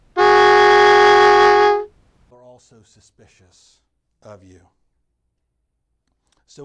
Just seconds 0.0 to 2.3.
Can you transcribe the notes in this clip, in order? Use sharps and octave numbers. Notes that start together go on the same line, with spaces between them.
F#4 G#4